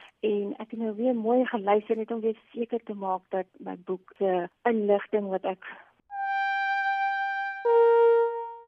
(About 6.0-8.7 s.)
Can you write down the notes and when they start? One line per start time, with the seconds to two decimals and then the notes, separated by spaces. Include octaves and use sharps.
6.12 G5
7.66 A#4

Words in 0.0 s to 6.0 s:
En ek het nou weer mooi geluister net om weer seker te maak dat my boek se inligting wat ek